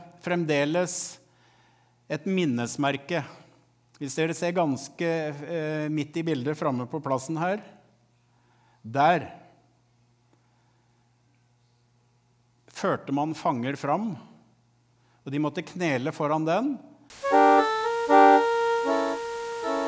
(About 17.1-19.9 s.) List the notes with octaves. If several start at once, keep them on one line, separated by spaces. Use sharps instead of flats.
C#5
D4 G4 A#4
A4
A#4
D4 G4 A#4
C#4 E4 A4
C#4 E4 A4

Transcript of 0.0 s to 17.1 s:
fremdeles et minnesmerke. Hvis dere ser ganske eh, midt i bildet framme på plassen her der førte man fanger fram, og de måtte knele foran den.